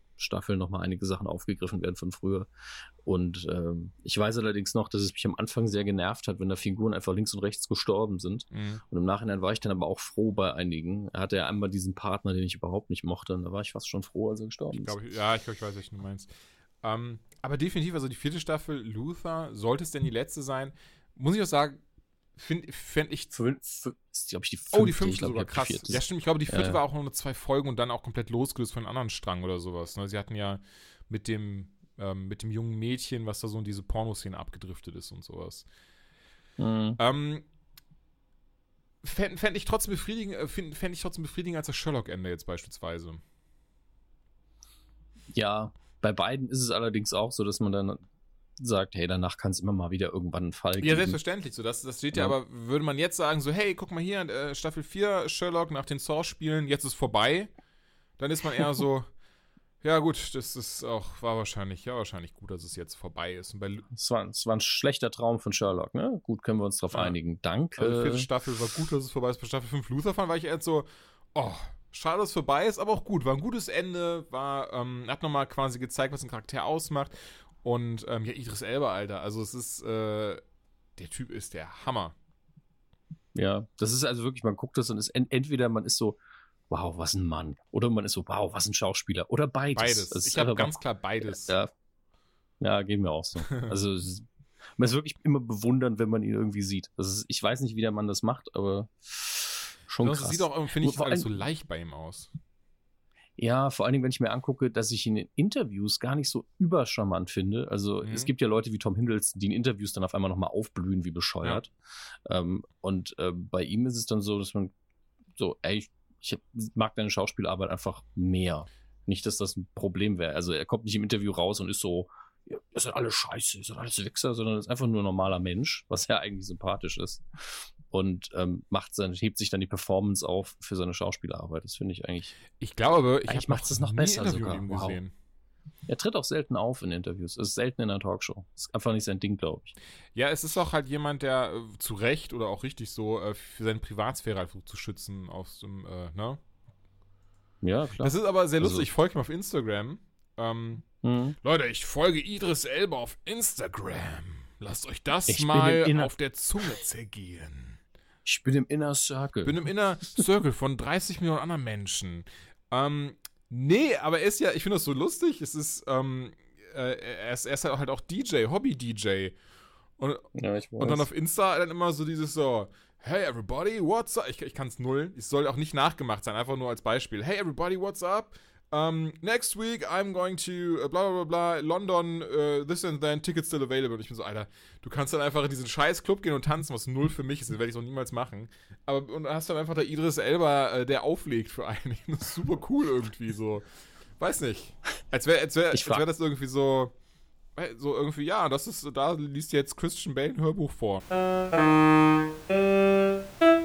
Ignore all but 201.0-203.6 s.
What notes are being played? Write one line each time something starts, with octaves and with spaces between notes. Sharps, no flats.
F#3
E3
D#3
G3
E4